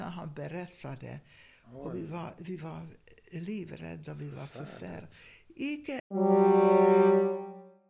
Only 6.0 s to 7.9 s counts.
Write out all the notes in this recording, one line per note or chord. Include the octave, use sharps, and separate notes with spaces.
F#3 G3